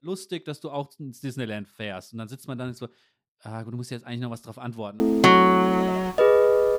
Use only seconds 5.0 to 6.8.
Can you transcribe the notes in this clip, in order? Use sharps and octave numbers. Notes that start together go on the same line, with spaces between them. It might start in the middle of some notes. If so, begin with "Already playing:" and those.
Already playing: A3 C4 E4 A4
F#3
G#4 B4 D#5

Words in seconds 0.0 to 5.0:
lustig, dass du auch ins Disneyland fährst. Und dann sitzt man dann so, ah, du musst jetzt eigentlich noch was drauf antworten.